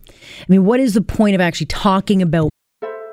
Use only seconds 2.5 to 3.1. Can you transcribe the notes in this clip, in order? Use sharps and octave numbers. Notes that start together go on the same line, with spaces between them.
A4 C5 E5 B5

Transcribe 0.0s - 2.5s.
I mean, what is the point of actually talking about